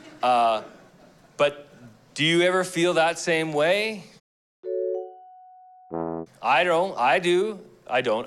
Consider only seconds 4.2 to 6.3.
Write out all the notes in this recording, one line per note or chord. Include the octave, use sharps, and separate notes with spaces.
F#4 A4 C#5
F#5
E2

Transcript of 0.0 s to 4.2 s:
Uh, but do you ever feel that same way?